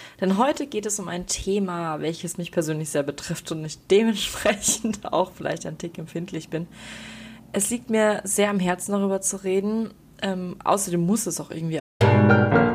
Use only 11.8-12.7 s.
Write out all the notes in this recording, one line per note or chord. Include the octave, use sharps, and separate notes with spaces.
G#2 B2 G3 A#4
A#4 G5 F6
A#1 A#3 F6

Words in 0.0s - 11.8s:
denn heute geht es um ein Thema, welches mich persönlich sehr betrifft und ich dementsprechend auch vielleicht ein Tick empfindlich bin. Es liegt mir sehr am Herzen, darüber zu reden ähm, außerdem muss es auch irgendwie